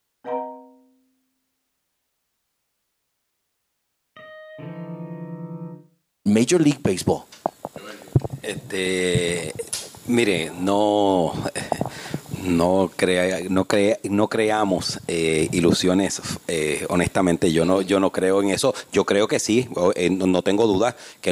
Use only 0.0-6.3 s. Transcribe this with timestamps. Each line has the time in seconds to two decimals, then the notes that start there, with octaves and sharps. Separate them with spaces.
0.24 C4 B4 D#5 F#5 A#5 C6
4.17 D#5
4.59 D3 E3 F3 D#4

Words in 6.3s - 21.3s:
Major League Baseball. Este, mire, no no crea, no crea, no creamos eh, ilusiones eh, honestamente yo no yo no creo en eso. Yo creo que sí eh, no tengo duda que